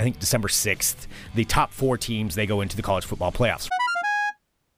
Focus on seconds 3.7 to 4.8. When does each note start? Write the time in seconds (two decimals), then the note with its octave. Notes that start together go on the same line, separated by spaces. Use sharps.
3.71 F#5
3.79 B5
3.87 F6
3.95 F5
4.03 G#5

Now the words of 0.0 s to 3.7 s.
think December sixth, the top four teams they go into the college football playoffs.